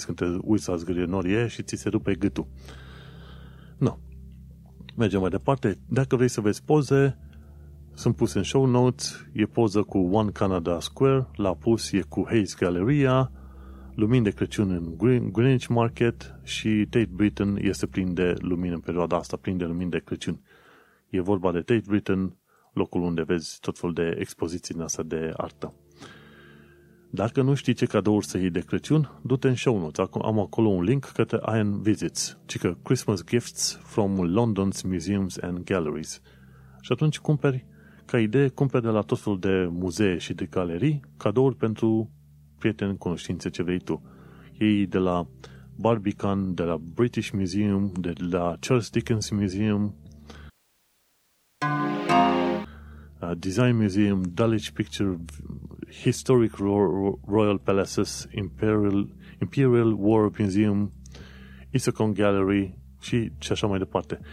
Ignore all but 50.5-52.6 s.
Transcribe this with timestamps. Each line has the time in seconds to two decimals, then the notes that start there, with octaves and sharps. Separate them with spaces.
51.62 D3 F3 G#3
52.09 F2 A#5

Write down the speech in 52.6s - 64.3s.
uh, Design Museum, Dulwich Picture, Historic Royal Palaces, Imperial, Imperial War Museum, Isacon Gallery și, și așa mai departe.